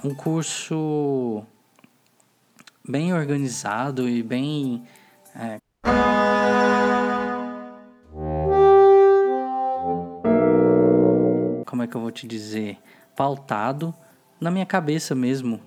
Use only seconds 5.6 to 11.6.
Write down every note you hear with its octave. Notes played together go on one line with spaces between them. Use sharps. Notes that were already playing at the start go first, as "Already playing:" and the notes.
G#3 B3
D#2
G4
C4
F2
B1 A#3 E5